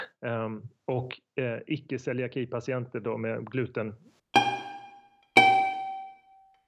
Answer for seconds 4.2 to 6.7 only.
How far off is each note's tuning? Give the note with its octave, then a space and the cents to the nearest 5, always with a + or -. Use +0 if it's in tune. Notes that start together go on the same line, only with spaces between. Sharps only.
G5 +40
G5 -25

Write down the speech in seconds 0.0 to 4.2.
Ehm, och eh, icke-celiaki-patienter då med gluten,